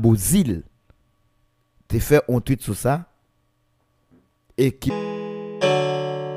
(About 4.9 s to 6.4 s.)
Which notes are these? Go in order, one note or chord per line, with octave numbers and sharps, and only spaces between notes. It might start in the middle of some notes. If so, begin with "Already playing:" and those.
Already playing: E3 G#3
D3 F#3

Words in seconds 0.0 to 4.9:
Bozil te fait un tweet sur ça et qui